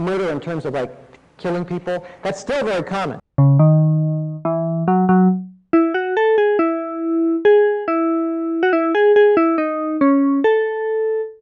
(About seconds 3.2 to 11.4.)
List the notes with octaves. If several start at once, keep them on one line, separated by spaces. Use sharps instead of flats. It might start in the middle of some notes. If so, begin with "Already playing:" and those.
C#3
D#3
E3
F#3
F#3
E4
F#4
A4
G#4
E4
G#4
E4
F#4
E4
G#4
G#4
E4
D#4
C#4
A4